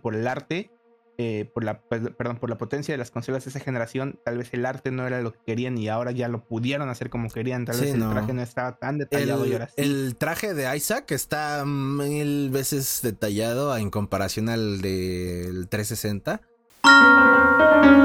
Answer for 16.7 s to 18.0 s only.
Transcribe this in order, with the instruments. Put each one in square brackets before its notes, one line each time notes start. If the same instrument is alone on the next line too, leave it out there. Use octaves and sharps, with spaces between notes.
[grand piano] C#4 [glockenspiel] A#5 C#6 F6 A#6
[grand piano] B3
C4
B3
C4
D#4
D4
C#4